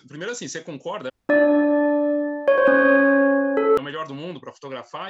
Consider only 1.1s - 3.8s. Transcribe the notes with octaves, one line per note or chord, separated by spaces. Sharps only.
D4 D5
C#5
C5
C#4 C#5
A4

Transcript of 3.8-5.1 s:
É o melhor do mundo para fotografar?